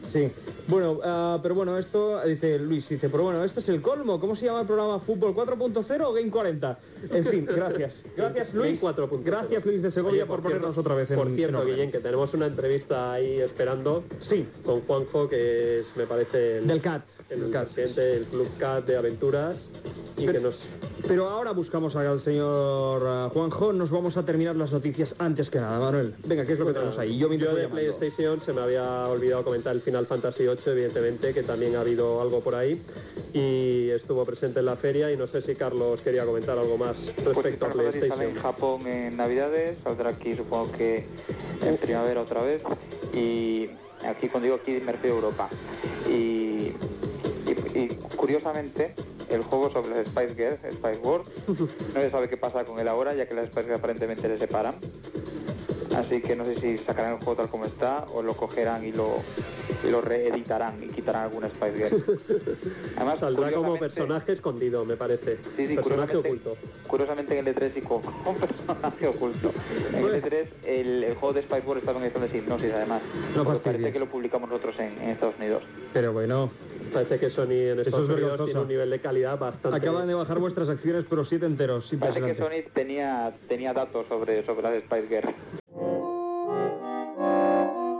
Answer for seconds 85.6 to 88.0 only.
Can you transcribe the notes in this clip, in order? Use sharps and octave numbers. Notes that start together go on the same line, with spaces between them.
F#2 A2 D#3 F3
F4
C3 D#3 F#3 G4 G#4
B3 D#4 G4
G3 C4 D4 D#4 F4 C#5
B3 F4